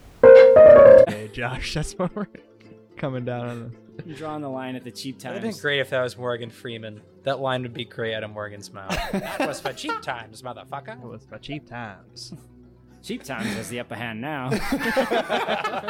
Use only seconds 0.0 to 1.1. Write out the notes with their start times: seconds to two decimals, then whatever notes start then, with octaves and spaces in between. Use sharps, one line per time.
0.23 A#4 C5
0.56 D#5
0.66 D5
0.76 C#5
0.85 C5